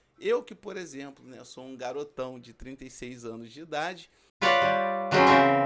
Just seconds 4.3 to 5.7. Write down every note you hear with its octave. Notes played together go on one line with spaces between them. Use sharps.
F4 B4 C#5 D5 F#5
G3
E3 F#3 G#3 C4 C#4
C#3 C4 A#4 C5 E5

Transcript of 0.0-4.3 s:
Eu que, por exemplo, né, sou um garotão de 36 anos de idade,